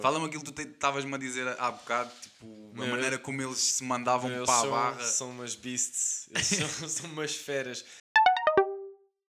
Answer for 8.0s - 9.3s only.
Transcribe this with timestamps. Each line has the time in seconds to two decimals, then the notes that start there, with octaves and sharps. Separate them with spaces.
8.16 A5
8.26 F#5
8.37 A#5
8.47 D#5
8.57 G4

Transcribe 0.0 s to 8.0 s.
Fala-me aquilo que tu estavas-me a dizer há bocado, tipo, a Meu, maneira como eles se mandavam Meu, para a são, barra. são umas beasts, eles são, são umas feras.